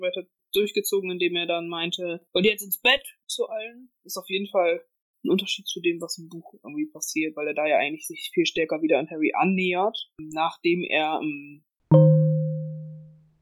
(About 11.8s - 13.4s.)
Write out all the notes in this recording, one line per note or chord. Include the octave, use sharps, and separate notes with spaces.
D#3 C5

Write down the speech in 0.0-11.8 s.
weiter durchgezogen, indem er dann meinte, ihr jetzt ins Bett zu allen? Ist auf jeden Fall ein Unterschied zu dem, was im Buch irgendwie passiert, weil er da ja eigentlich sich viel stärker wieder an Harry annähert, nachdem er im